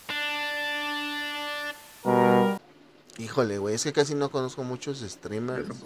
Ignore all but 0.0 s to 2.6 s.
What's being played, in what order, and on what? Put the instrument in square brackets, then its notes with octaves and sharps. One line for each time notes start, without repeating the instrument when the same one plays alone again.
[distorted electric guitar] D4
[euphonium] B2 [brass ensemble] G3 A#4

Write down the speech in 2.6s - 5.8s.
Híjole, güey, es que casi no conozco muchos streamers.